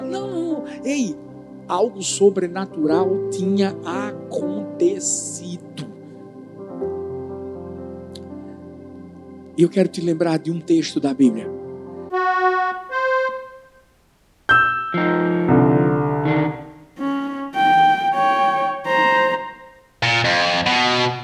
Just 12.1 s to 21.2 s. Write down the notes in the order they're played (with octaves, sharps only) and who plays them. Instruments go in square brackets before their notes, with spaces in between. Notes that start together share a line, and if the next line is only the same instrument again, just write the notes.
[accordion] F#4
C5
[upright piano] E6 G6
[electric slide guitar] F3 D#4
[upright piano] C2 D3
[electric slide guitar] D#3 D4
[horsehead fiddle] C#4
G5
C#5 G5
C5 A#5
[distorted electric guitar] A#2
F2
B2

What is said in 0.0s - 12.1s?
Não. Ei, algo sobrenatural tinha acontecido. E eu quero te lembrar de um texto da Bíblia